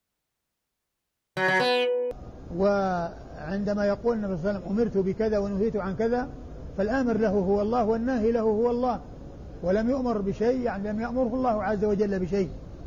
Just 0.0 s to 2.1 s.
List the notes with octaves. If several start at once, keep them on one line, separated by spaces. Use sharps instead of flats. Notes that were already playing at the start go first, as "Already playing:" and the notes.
F#3
F#3
B3